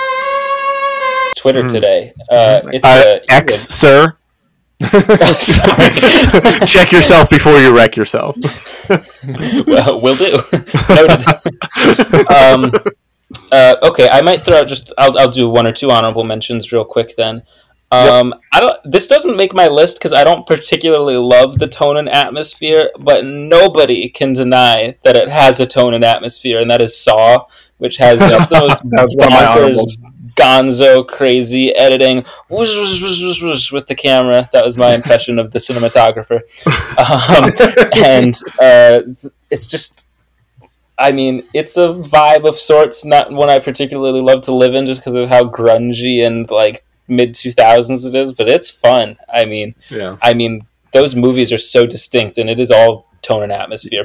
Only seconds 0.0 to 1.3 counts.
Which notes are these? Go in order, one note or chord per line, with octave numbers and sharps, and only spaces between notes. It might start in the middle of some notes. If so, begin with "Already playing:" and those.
Already playing: C5
C#5
C5